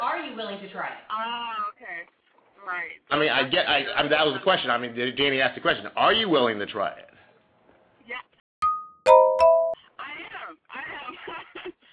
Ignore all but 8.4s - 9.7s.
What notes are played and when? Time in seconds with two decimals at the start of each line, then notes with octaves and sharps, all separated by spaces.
8.62 D#6
9.06 C5 D#5 A#5 B5
9.39 E5 B5